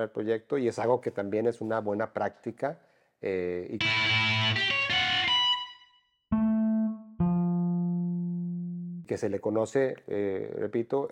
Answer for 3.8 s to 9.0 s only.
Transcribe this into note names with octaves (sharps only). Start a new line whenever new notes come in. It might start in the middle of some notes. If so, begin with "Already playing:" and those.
A2 E4
A2 E4
G4
C#5
F4 F#5
B5
A3
F3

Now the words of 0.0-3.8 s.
el proyecto y es algo que también es una buena práctica y